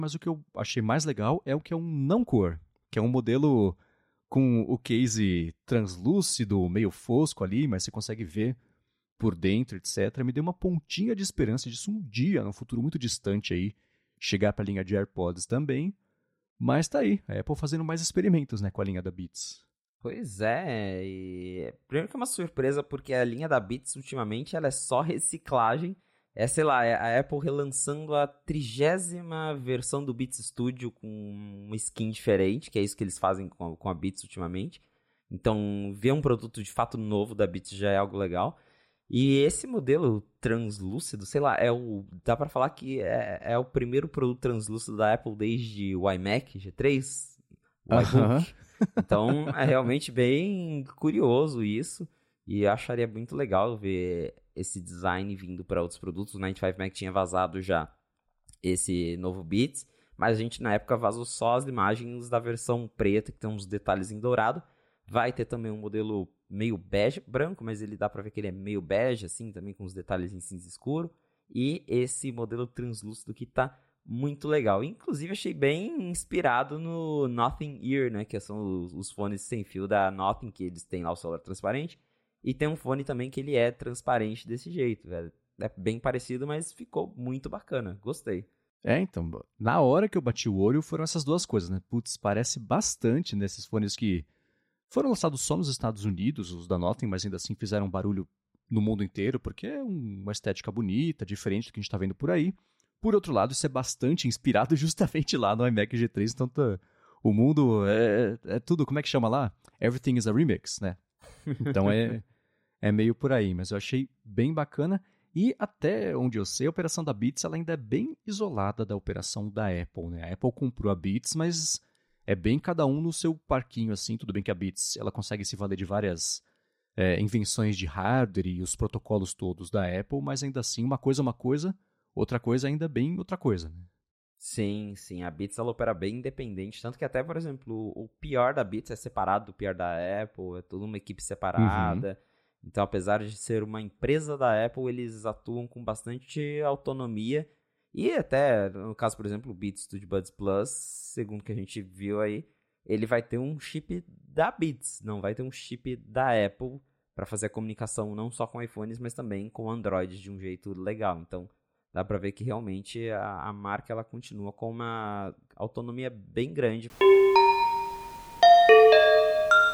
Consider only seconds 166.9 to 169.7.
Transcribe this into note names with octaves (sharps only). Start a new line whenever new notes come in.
G4
A#5
F5
A4
D#5
F6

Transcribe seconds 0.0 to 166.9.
Mas o que eu achei mais legal é o que é um não cor, que é um modelo com o case translúcido, meio fosco ali, mas você consegue ver por dentro, etc. Me deu uma pontinha de esperança disso um dia, num futuro muito distante aí, chegar para a linha de AirPods também. Mas tá aí, a Apple fazendo mais experimentos né, com a linha da Beats. Pois é, e primeiro que é uma surpresa porque a linha da Beats ultimamente ela é só reciclagem. É, sei lá, é a Apple relançando a trigésima versão do Beats Studio com uma skin diferente, que é isso que eles fazem com a, com a Beats ultimamente. Então, ver um produto de fato novo da Beats já é algo legal. E esse modelo translúcido, sei lá, é o. Dá para falar que é, é, o primeiro produto translúcido da Apple desde o iMac G3, o iBook. Então é realmente bem curioso isso. E eu acharia muito legal ver esse design vindo para outros produtos. O 95 Mac tinha vazado já esse novo Beats, mas a gente na época vazou só as imagens da versão preta, que tem uns detalhes em dourado. Vai ter também um modelo meio bege, branco, mas ele dá para ver que ele é meio bege, assim, também com os detalhes em cinza escuro. E esse modelo translúcido que tá muito legal. Inclusive, achei bem inspirado no Nothing Ear, né? Que são os, os fones sem fio da Nothing, que eles têm lá o celular transparente. E tem um fone também que ele é transparente desse jeito, velho. É bem parecido, mas ficou muito bacana. Gostei. É, então, na hora que eu bati o olho foram essas duas coisas, né? Putz, parece bastante nesses fones que foram lançados só nos Estados Unidos, os da Nothing, mas ainda assim fizeram barulho no mundo inteiro, porque é uma estética bonita, diferente do que a gente está vendo por aí. Por outro lado, isso é bastante inspirado justamente lá no iMac G3, então tá, o mundo é, é, tudo, como é que chama lá? Everything is a remix, né? Então é, é meio por aí, mas eu achei bem bacana. E até onde eu sei, a operação da Beats ela ainda é bem isolada da operação da Apple, né? A Apple comprou a Beats, mas é bem cada um no seu parquinho, assim. Tudo bem que a Beats ela consegue se valer de várias é, invenções de hardware e os protocolos todos da Apple, mas ainda assim, uma coisa é uma coisa, outra coisa ainda bem outra coisa, né? Sim, sim, a Beats ela opera bem independente, tanto que até, por exemplo, o pior da Beats é separado do pior da Apple, é toda uma equipe separada. Uhum. Então, apesar de ser uma empresa da Apple, eles atuam com bastante autonomia. E até, no caso, por exemplo, o Beats Studio Buds Plus, segundo que a gente viu aí, ele vai ter um chip da Beats, não vai ter um chip da Apple para fazer a comunicação não só com iPhones, mas também com Android de um jeito legal. Então, dá para ver que realmente a, a, marca ela continua com uma autonomia bem grande